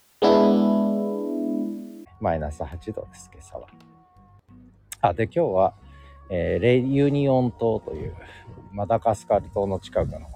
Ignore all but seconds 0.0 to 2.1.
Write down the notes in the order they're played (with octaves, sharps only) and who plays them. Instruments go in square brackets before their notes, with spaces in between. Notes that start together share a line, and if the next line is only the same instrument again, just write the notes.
[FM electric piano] G#3 B3 D4 E4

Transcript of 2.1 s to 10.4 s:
マイナス8度です今朝は。あで今日は、えーレユニオン島というマダガスカル島の近くの